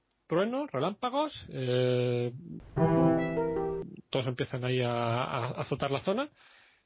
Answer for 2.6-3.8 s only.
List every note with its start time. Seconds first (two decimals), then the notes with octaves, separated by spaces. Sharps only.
2.78 E3 G4
2.97 C4
3.17 E5
3.37 A#4
3.56 G4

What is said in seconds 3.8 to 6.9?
todos empiezan ahí a, azotar la zona.